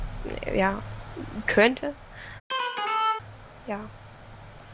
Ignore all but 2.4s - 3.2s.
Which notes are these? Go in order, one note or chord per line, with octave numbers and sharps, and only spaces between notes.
C5
B4
G#4
A4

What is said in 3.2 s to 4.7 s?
Ja.